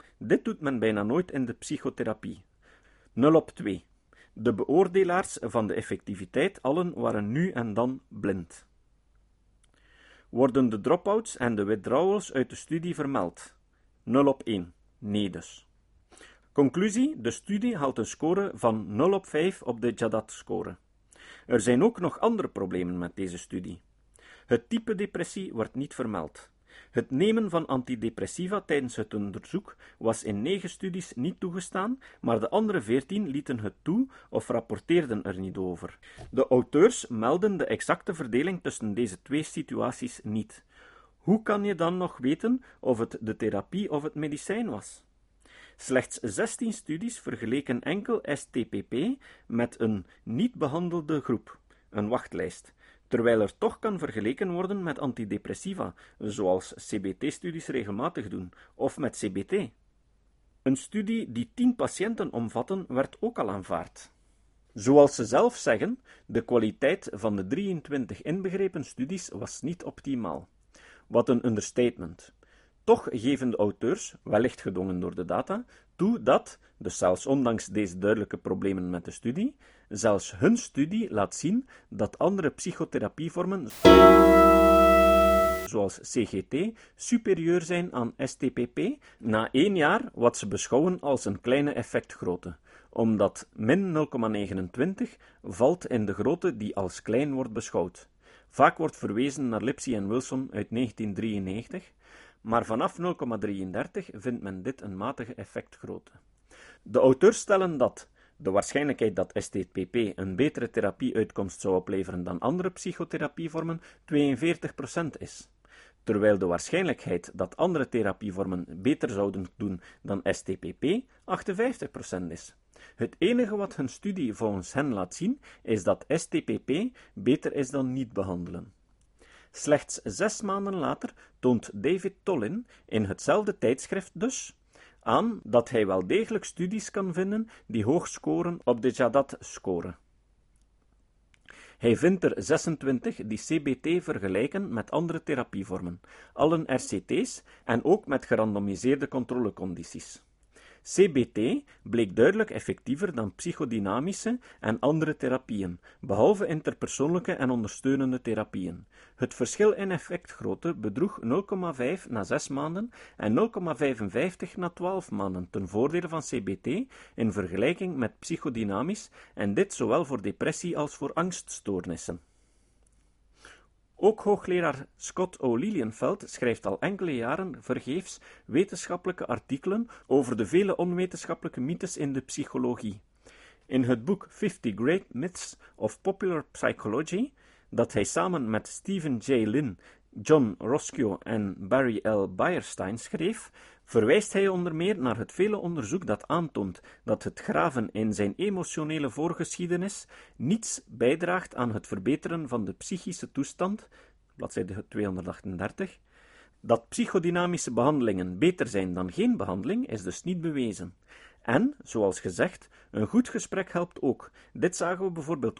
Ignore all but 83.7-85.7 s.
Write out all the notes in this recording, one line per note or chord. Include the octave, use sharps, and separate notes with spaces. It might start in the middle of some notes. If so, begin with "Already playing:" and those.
C2 F#3 C#4 E4 A#4 E5